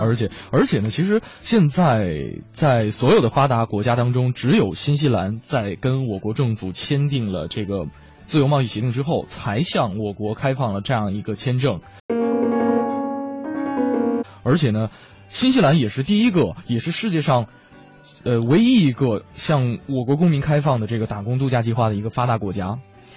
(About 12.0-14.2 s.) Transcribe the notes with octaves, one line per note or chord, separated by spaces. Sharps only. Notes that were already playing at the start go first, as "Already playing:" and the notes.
A#3
C#4
B3
A#3
C#4
A#3
B3
C#4
D#4
C#4
C#4
B3
A#3